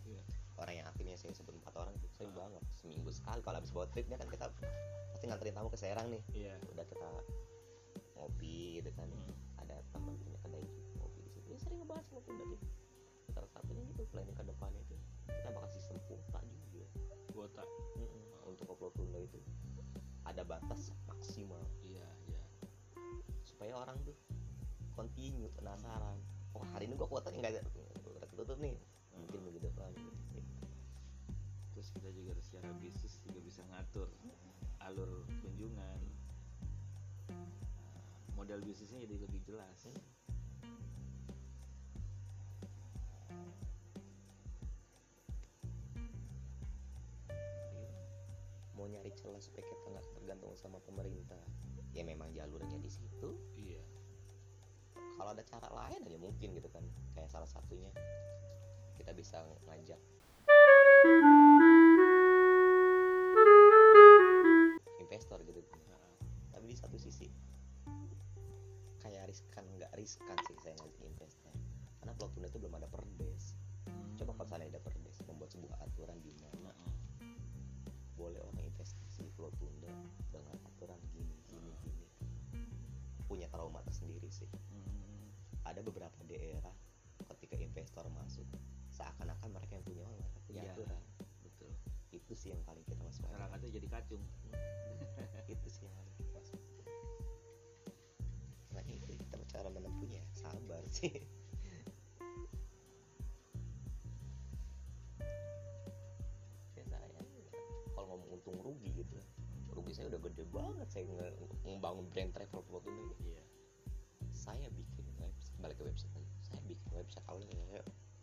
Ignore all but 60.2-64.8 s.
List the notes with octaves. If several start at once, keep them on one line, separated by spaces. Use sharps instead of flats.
D5
C#5
C#5
E4
D4
E4
F#4
A4
G#4
A4
G#4
F#4
E4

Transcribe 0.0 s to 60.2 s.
Iya. orang yang akhirnya saya sebut empat orang itu sering banget. Seminggu sekali kalau habis buat tripnya kan kita pasti nganterin tamu ke Serang nih. Iya. Udah kita ngopi gitu kan. Hmm. ada teman punya kedai ngopi di situ. Ya sering ngebahas sama Tunda tuh salah satunya gitu planning ke depan itu kita bakal sistem kuota juga kuota. Untuk Pulau Tunda itu. Ada batas maksimal. Iya iya. Supaya orang tuh continue penasaran. Oh hari ini gua kuota nggak ada. Ketutup nih. Mungkin minggu depan gitu. terus kita juga secara bisnis juga bisa ngatur alur kunjungan. Nah, model bisnisnya jadi lebih jelas. Iya. Celah supaya kita nggak tergantung sama pemerintah. Ya memang jalurnya di situ. Iya. Kalau ada cara lain aja mungkin gitu kan. Kayak salah satunya kita bisa ngajak